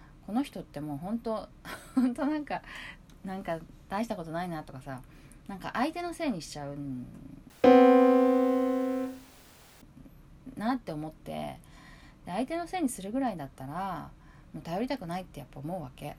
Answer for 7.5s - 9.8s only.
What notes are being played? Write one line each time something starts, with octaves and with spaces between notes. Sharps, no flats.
B3 C4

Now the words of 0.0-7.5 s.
この人ってもう本当本当なんかなんか大したことないなとかさなんか相手のせいにしちゃう